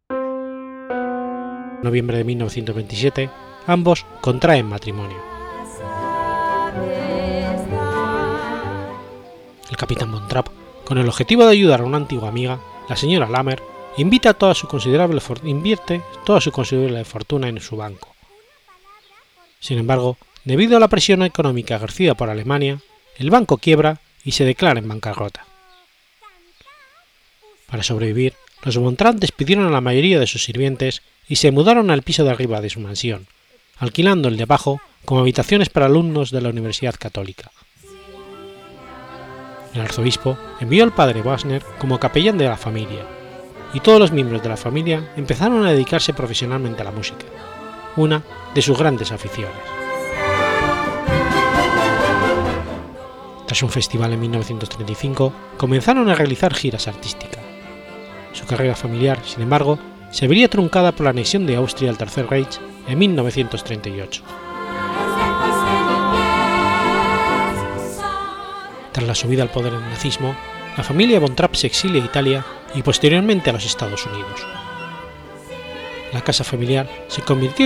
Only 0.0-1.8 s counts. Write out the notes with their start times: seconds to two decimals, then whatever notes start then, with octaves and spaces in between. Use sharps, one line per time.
0.10 C4
0.90 B3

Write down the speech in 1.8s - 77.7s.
noviembre de 1927, ambos contraen matrimonio. El capitán Von Trapp, con el objetivo de ayudar a una antigua amiga, la señora Lammer, invita invierte toda su considerable fortuna en su banco. Sin embargo, debido a la presión económica ejercida por Alemania, el banco quiebra y se declara en bancarrota. Para sobrevivir, los Trapp despidieron a la mayoría de sus sirvientes y se mudaron al piso de arriba de su mansión, alquilando el de abajo como habitaciones para alumnos de la Universidad Católica el arzobispo envió al padre Wagner como capellán de la familia, y todos los miembros de la familia empezaron a dedicarse profesionalmente a la música, una de sus grandes aficiones. Tras un festival en 1935, comenzaron a realizar giras artísticas. Su carrera familiar, sin embargo, se vería truncada por la anexión de Austria al Tercer Reich en 1938. Tras la subida al poder del nazismo, la familia von Trapp se exilia a Italia y posteriormente a los Estados Unidos. La casa familiar se convirtió